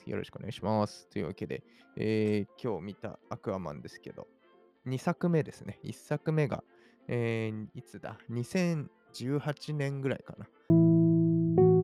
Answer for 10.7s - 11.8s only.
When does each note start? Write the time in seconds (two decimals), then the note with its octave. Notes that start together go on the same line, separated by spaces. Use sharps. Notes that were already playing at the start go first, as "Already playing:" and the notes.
Already playing: A2 E3 E4
11.58 A2 E3 F#4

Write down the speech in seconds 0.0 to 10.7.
よろしくお願いします。というわけで、えー今日見たアクアマンですけど、2作目ですね。1作目が、えーいつだ ?2018 年ぐらいかな。